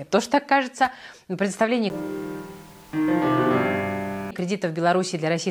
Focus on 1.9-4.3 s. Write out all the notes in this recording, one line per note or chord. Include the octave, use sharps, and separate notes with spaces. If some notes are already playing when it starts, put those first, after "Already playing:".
Already playing: D#3 F3 G3
D#3
F3
C3
B2
G2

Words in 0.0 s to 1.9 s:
тоже так кажется. Предоставление